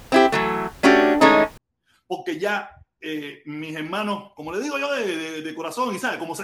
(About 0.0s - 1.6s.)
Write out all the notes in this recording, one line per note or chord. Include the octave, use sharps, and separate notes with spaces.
C4 E4 G4
E3 F#3 A3
A3 C#4 D4 F#4 G4
E3 G#3 A3 C#4 D#4